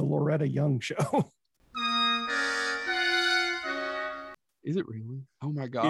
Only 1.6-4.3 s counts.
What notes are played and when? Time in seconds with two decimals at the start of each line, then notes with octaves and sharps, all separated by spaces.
1.76 A#3 D#6
2.28 C#4 A#4 D5 D#5 F#5 G#5
2.87 F4 F#5
3.65 C#4 F#4 D#5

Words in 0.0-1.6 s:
Loretta Young show.